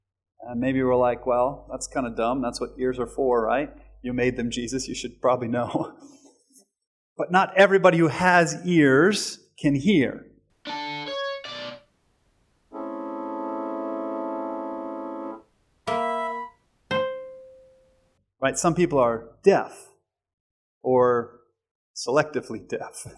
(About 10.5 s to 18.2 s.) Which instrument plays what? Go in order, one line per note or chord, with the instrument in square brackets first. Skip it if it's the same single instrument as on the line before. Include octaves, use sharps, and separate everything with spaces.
[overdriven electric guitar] D4 A4
C#5
B2 D5
[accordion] A3 C4 C#4 E4 G#4 A4
[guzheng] A#3 [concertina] E5 [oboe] B5
[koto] C5